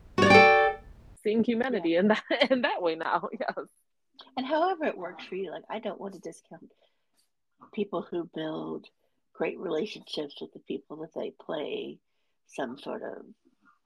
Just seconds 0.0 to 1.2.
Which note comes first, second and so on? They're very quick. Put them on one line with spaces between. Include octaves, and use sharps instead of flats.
F#4 C#5 D5 G5 A4